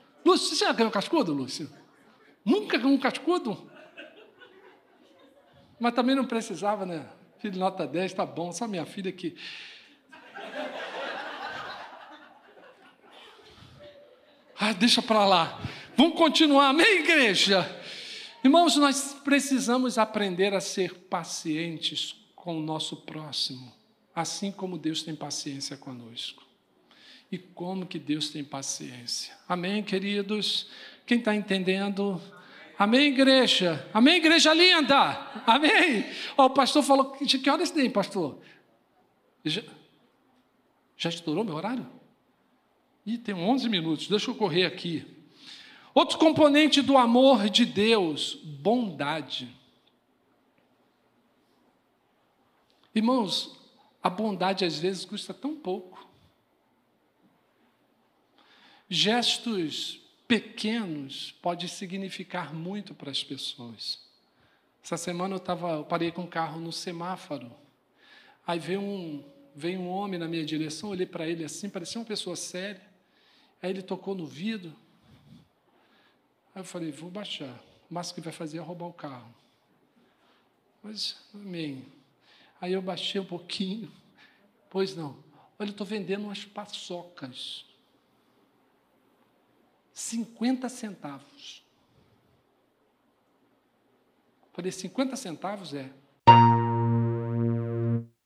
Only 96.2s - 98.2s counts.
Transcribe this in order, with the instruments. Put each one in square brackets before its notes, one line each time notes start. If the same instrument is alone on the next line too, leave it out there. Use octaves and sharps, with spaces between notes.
[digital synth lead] A#2 [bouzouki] A#5